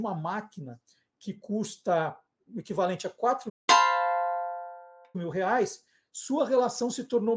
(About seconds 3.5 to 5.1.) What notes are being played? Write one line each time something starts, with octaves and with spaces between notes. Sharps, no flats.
C5 F5 A5 B5